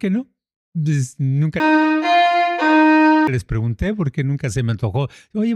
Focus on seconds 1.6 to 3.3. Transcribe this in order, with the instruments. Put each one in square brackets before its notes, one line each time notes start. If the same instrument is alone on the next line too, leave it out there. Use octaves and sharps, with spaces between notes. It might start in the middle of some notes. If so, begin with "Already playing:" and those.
Already playing: [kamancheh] D#4
F4
D#4